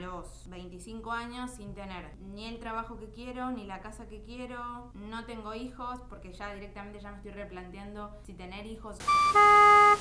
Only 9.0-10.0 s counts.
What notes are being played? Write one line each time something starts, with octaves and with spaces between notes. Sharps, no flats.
D6
G#4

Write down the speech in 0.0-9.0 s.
los 25 años sin tener ni el trabajo que quiero, ni la casa que quiero, no tengo hijos porque ya directamente ya me estoy replanteando si tener hijos